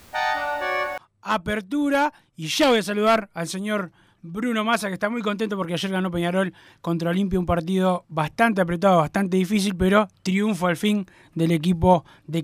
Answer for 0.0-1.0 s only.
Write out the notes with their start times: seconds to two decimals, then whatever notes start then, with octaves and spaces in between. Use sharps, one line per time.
0.14 D#5 F#5 G5 A5 A#5
0.35 D4
0.61 F#4 C#5 D5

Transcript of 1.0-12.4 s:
Apertura. Y ya voy a saludar al señor Bruno Massa, que está muy contento porque ayer ganó Peñarol contra Olimpia, un partido bastante apretado, bastante difícil, pero triunfo al fin del equipo de